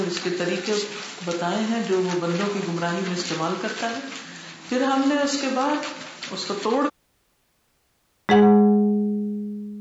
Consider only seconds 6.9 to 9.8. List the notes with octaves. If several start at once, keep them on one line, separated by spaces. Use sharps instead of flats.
G#3 G#4 F#5